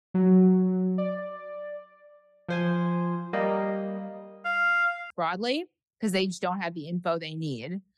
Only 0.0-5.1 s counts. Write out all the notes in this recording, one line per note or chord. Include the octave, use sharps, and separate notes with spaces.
F#3
D5
F3 C5 G#5
G3 A#3 D#5
F5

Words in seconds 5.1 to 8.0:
broadly because they just don't have the info they need.